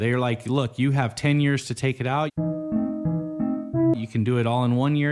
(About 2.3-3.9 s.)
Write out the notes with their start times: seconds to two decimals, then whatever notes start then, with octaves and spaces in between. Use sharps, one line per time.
2.37 E3 D#4
2.72 A3 C4
3.05 E3
3.40 A3 C4
3.73 C3 E4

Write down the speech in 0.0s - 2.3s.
They're like, look, you have 10 years to take it out.